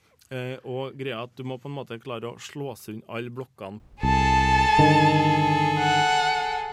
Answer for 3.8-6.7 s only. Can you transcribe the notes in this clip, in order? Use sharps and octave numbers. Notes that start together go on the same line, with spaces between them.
C2 G#4 A4 A5
G2 D3 D#3
F#5